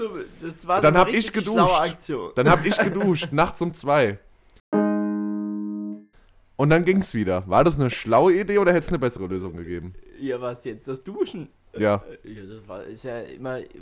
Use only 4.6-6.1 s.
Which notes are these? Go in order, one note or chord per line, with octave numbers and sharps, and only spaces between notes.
G#3 D#4